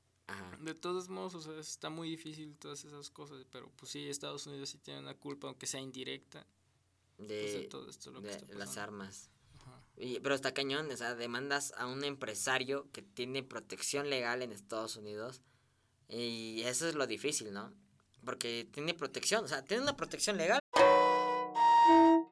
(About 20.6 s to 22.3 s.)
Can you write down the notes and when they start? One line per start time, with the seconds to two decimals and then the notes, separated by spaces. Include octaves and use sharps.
20.76 D#3 F#3 B4
21.57 A#5
21.87 E4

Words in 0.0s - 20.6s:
Ajá. de todos modos, o sea, está muy difícil todas esas cosas, pero pues sí, Estados Unidos sí tiene una culpa, aunque sea indirecta, pues, de De, todo esto lo que de está las armas. Ajá. Y- pero está cañón, o sea, demandas a un empresario que tiene protección legal en Estados Unidos. Y eso es lo difícil, ¿no? Porque tiene protección, o sea, tiene una protección legal.